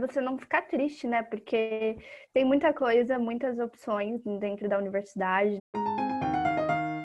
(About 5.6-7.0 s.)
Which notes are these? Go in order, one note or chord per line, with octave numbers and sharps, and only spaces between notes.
G#3 A#5
A5
C4 G#5
G#5
D#2 G5
F#5
D#2 F5
D#5
D#3 F5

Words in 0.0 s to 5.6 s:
você não ficar triste, né? Porque tem muita coisa, muitas opções dentro da universidade,